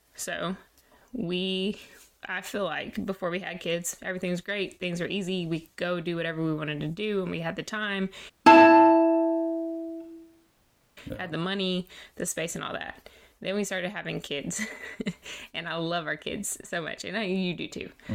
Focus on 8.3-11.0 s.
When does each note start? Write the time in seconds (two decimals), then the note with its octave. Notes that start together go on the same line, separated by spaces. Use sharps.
8.46 E4 A5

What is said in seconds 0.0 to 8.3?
So we, I feel like before we had kids, everything was great. Things were easy. We could go do whatever we wanted to do, and we had the time,